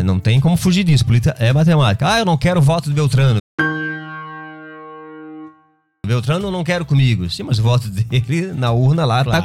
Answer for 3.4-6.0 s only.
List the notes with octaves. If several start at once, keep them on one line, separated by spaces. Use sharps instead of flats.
D#3 G6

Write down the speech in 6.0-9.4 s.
Beltrano não quero comigo. Sim, mas o voto dele na urna lá tá Claro.